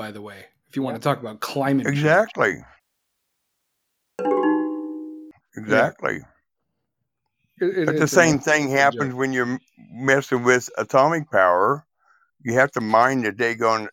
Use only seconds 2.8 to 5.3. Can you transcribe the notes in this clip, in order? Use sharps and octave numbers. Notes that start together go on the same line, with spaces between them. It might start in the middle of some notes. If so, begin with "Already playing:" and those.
B4
D4
G4
F#4
D#4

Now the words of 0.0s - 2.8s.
by the way If you want to talk about climate, change. Exactly.